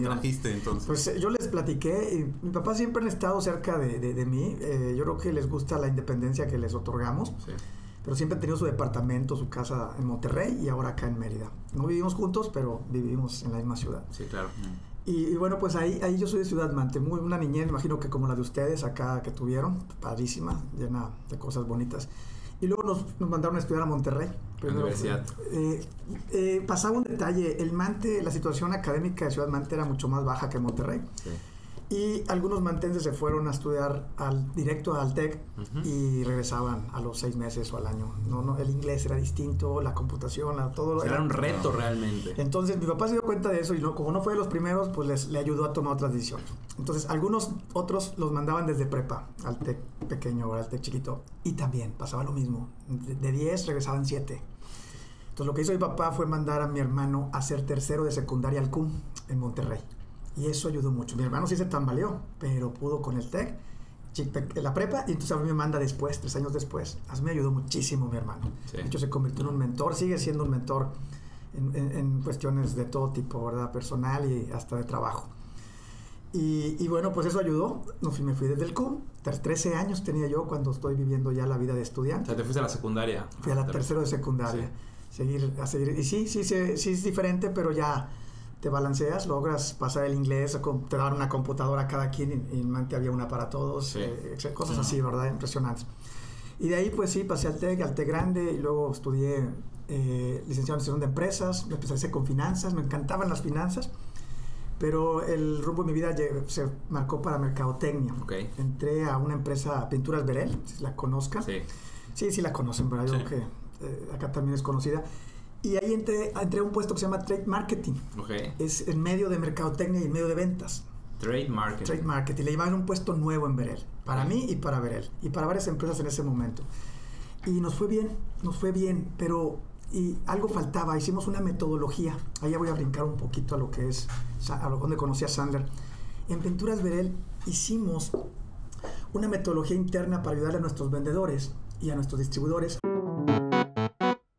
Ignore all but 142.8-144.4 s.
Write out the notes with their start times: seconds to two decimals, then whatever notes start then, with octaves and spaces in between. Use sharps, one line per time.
142.84 G3
142.95 F#3
143.06 E3
143.17 D3
143.28 A2 C#3
143.52 F#3 B3
143.77 A2
144.01 F#3 B3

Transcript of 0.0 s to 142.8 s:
vinieron. trajiste entonces. Pues yo les platiqué y mi papá siempre han estado cerca de, de, de mí. Eh, yo creo que les gusta la independencia que les otorgamos. Sí. Pero siempre han tenido su departamento, su casa en Monterrey y ahora acá en Mérida. No vivimos juntos, pero vivimos en la misma ciudad. Sí, claro. Y, y, bueno, pues ahí, ahí yo soy de Ciudad Mante, muy una niñez, imagino que como la de ustedes acá que tuvieron, padrísima, llena de cosas bonitas. Y luego nos, nos, mandaron a estudiar a Monterrey. Primero, Universidad. Eh, eh, pasaba un detalle, el Mante, la situación académica de Ciudad Mante era mucho más baja que Monterrey. Sí. Y algunos mantenses se fueron a estudiar al, directo al TEC uh -huh. y regresaban a los seis meses o al año. No, no, el inglés era distinto, la computación, la, todo. O sea, era un reto realmente. Entonces mi papá se dio cuenta de eso y no, como no fue de los primeros, pues les, le ayudó a tomar otras decisiones. Entonces algunos otros los mandaban desde prepa al TEC pequeño, al TEC chiquito. Y también pasaba lo mismo. De 10 regresaban 7. Entonces lo que hizo mi papá fue mandar a mi hermano a hacer tercero de secundaria al CUM en Monterrey. Y eso ayudó mucho. Mi hermano sí se tambaleó, pero pudo con el TEC, la prepa, y entonces a mí me manda después, tres años después. A mí me ayudó muchísimo mi hermano. Sí. De hecho, se convirtió en un mentor, sigue siendo un mentor en, en, en cuestiones de todo tipo, ¿verdad? Personal y hasta de trabajo. Y, y, bueno, pues eso ayudó. No, me fui desde el CUM. 13 años tenía yo cuando estoy viviendo ya la vida de estudiante. O sea, te fuiste a la secundaria. Fui a la tercera de secundaria. Sí. Seguir, a seguir. Y sí, sí, sí, sí es diferente, pero ya te balanceas, logras pasar el inglés, te dan una computadora a cada quien y, y Mante había una para todos, sí. eh, cosas uh -huh. así, ¿verdad? Impresionantes. Y de ahí, pues sí, pasé al TEC, al TEC grande, y luego estudié eh, licenciado en gestión de empresas, me empecé con finanzas, me encantaban las finanzas, pero el rumbo de mi vida se marcó para mercadotecnia. Okay. Entré a una empresa, Pinturas Berel, si la conozcan. Sí. Sí, sí la conocen, ¿verdad? Yo sí. creo que eh, acá también es conocida. Y ahí entré, entré a un puesto que se llama Trade Marketing. Okay. Es en medio de mercadotecnia y en medio de ventas. Trade Marketing. Trade Marketing. Le llevaban un puesto nuevo en Berel. Para mí y para Berel. Y para varias empresas en ese momento. Y nos fue bien, nos fue bien, pero y algo faltaba. Hicimos una metodología. Ahí ya voy a brincar un poquito a lo que es, a lo donde conocí a Sandler. En Pinturas Berel hicimos una metodología interna para ayudar a nuestros vendedores y a nuestros distribuidores